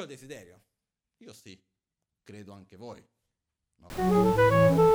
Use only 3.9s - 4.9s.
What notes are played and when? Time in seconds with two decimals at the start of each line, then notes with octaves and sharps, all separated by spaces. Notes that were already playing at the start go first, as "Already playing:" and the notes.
3.97 F#3 F#4
4.11 G#4
4.15 A2
4.23 A4
4.33 A2 B4
4.50 E3 C#5
4.68 F#2
4.76 A4